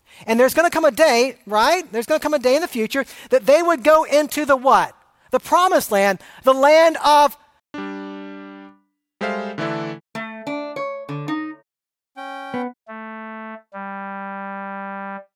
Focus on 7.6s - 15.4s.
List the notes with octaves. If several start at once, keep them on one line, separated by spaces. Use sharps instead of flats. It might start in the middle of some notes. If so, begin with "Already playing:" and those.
G3 D4
G3 G#3 A4 C5 E5 F5
D3 E3 A3 D4 E4 A4
A3
D4
C#5
D3
D#4
C#4 G5
B3
A3
G3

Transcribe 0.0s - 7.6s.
And there's going to come a day, right? There's going to come a day in the future that they would go into the what? The promised land, the land of